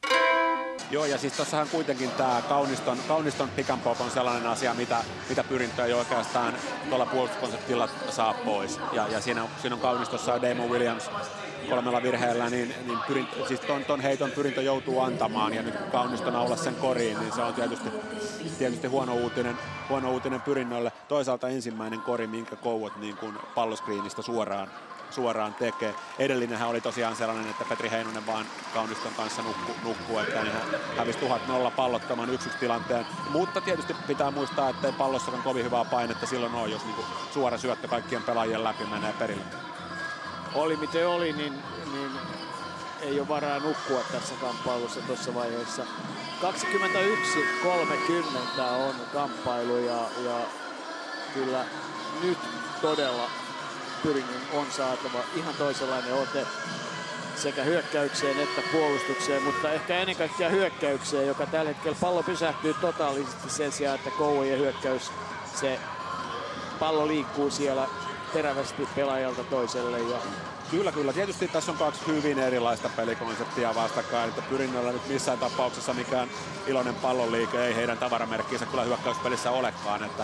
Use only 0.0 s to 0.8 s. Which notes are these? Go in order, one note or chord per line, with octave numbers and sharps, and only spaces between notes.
A3 C4 C#4 E4